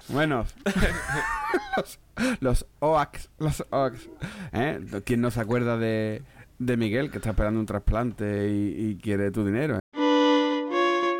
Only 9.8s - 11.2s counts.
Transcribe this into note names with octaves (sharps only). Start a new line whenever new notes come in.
D4 B4
F4 C#5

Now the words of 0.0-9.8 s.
Bueno, los, los OAX, los OAX. ¿eh? ¿Quién no se acuerda de, de Miguel que está esperando un trasplante y, quiere tu dinero?